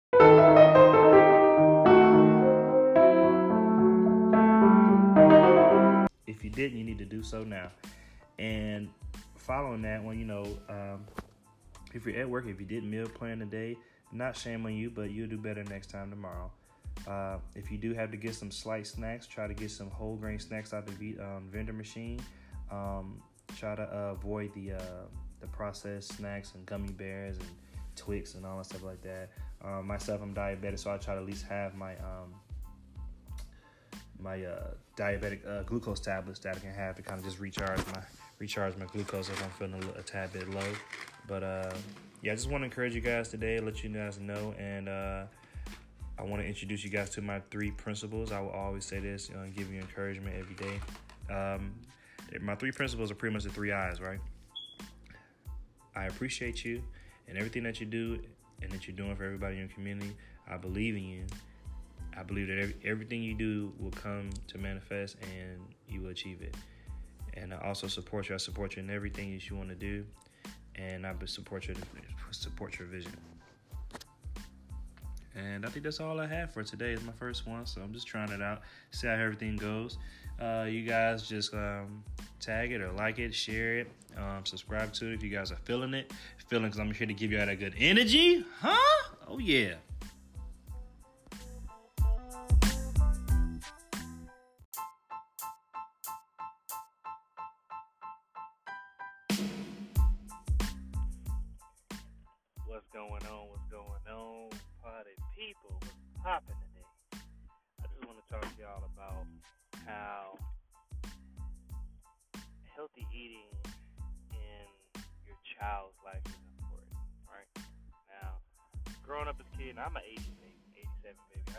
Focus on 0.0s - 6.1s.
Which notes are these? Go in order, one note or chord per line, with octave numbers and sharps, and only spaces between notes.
B4
D#3 A4
E5
D#3
D#5
D#3 C5
A4
D#4
G4
D#4
D#3
A3 F#4
D#3
C4
C4
F#3 E4
F#3
A3
F#3
A3
A3
G3
G3
D#3 D#4
D#4
C4 F#4
E4
G3